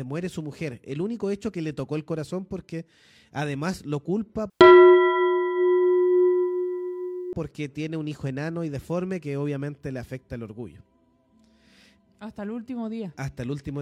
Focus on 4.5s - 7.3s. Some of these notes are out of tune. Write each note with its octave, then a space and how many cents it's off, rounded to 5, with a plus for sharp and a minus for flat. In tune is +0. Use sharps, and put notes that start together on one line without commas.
F#4 -40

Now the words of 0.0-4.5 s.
muere su mujer. El único hecho que le tocó el corazón porque además lo culpa